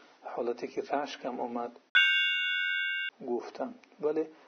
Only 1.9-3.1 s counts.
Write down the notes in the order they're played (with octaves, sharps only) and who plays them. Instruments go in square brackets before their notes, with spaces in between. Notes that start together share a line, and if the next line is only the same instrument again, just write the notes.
[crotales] F#6 G6 C#7 F7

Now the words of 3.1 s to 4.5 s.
گفتم. ولی